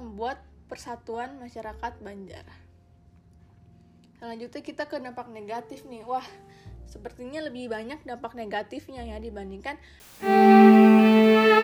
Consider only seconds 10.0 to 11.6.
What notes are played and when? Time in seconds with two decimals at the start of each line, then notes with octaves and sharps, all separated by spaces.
10.24 A3 G4
11.00 A4